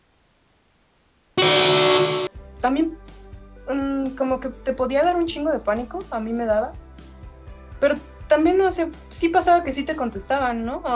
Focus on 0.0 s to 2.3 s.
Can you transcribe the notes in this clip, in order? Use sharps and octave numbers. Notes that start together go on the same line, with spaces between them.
F#4 D5